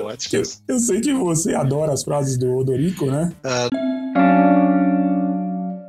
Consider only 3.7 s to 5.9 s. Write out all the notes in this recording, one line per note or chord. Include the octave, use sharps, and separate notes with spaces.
C4 E5
F#3 C#4 D4 D5 F5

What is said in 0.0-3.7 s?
ótimo. Eu, eu, sei que você adora as frases do Odorico, né? Ah,